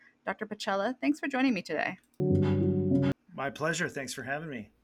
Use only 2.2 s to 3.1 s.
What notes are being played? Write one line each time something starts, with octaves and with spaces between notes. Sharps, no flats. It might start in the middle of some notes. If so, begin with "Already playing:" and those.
Already playing: D3 F#3
G2
F#3
C#3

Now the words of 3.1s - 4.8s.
My pleasure. Thanks for having me.